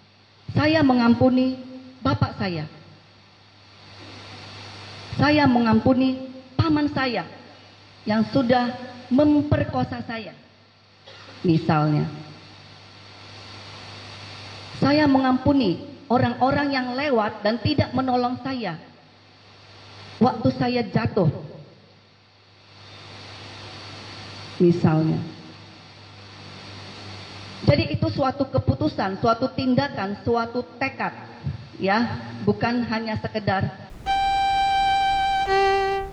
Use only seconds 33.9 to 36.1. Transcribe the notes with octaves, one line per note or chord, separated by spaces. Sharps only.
G5
G4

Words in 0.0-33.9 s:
Saya mengampuni bapak saya. Saya mengampuni paman saya yang sudah memperkosa saya Misalnya, saya mengampuni orang-orang yang lewat dan tidak menolong saya waktu saya jatuh. Misalnya. Jadi itu suatu keputusan, suatu tindakan, suatu tekad. Ya, bukan hanya sekedar